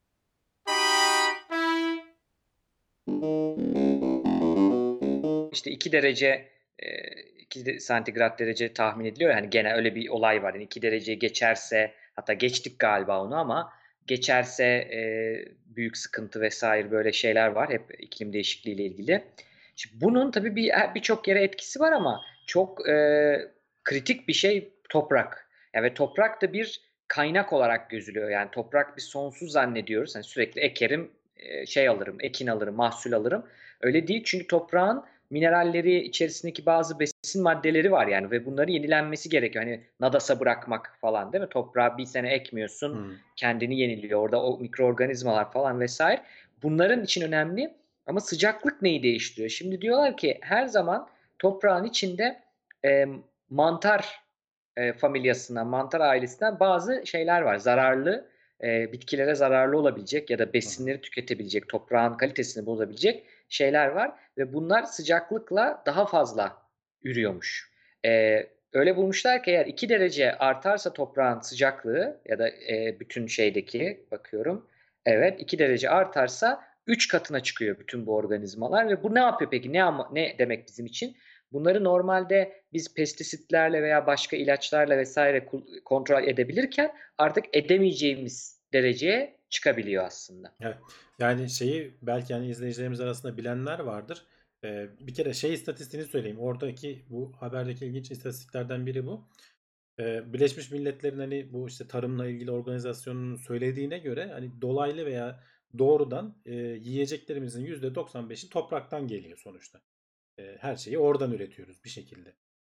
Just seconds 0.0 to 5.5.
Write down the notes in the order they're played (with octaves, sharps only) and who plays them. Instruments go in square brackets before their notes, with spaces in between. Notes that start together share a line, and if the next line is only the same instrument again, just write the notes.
[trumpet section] D#4 F#4 G4 D#5 G5 B5
E4
[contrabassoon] G1
D#3
D#1
C#2
C2
F1
E2
G2
B2
C#2
D#3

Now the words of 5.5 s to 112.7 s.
İşte 2 derece e, 2 de- santigrat derece tahmin ediliyor. Yani gene öyle bir olay var. Yani 2 dereceyi geçerse hatta geçtik galiba onu ama geçerse e, büyük sıkıntı vesaire böyle şeyler var. Hep iklim değişikliği ile ilgili. Şimdi bunun tabii bir birçok yere etkisi var ama çok e, kritik bir şey toprak. Yani ve toprak da bir kaynak olarak gözülüyor. Yani toprak bir sonsuz zannediyoruz. Hani sürekli ekerim, e, şey alırım, ekin alırım, mahsul alırım. Öyle değil çünkü toprağın mineralleri içerisindeki bazı besin besin maddeleri var yani ve bunları yenilenmesi gerekiyor. Hani nadasa bırakmak falan değil mi? Toprağa bir sene ekmiyorsun, Hmm. kendini yeniliyor. Orada o mikroorganizmalar falan vesaire. Bunların için önemli ama sıcaklık neyi değiştiriyor? Şimdi diyorlar ki her zaman toprağın içinde e, mantar e, familyasından, mantar ailesinden bazı şeyler var. Zararlı, e, bitkilere zararlı olabilecek ya da besinleri tüketebilecek, toprağın kalitesini bozabilecek şeyler var ve bunlar sıcaklıkla daha fazla ürüyormuş. E, öyle bulmuşlar ki eğer 2 derece artarsa toprağın sıcaklığı ya da e, bütün şeydeki bakıyorum evet 2 derece artarsa 3 katına çıkıyor bütün bu organizmalar ve bu ne yapıyor peki? Ne ne demek bizim için? Bunları normalde biz pestisitlerle veya başka ilaçlarla vesaire kontrol edebilirken artık edemeyeceğimiz dereceye çıkabiliyor aslında. Yani şeyi belki yani izleyicilerimiz arasında bilenler vardır. Ee, bir kere şey istatistiğini söyleyeyim. Oradaki bu haberdeki ilginç istatistiklerden biri bu. Ee, Birleşmiş Milletler'in hani bu işte tarımla ilgili organizasyonunun söylediğine göre hani dolaylı veya doğrudan e, yiyeceklerimizin %95'i topraktan geliyor sonuçta. E, her şeyi oradan üretiyoruz bir şekilde.